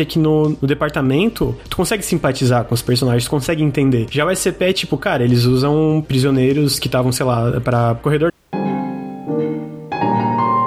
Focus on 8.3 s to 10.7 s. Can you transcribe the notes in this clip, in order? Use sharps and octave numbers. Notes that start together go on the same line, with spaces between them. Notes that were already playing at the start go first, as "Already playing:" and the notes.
D3 G3 C4 F4 G#5
D#3 A#3 D4
G#5
A#2 G3 D4 A#5
A#5
C6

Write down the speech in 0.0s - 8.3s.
que no, no departamento tu consegue simpatizar com os personagens, tu consegue entender. Já o SCP é tipo, cara, eles usam prisioneiros que estavam, sei lá, pra corredor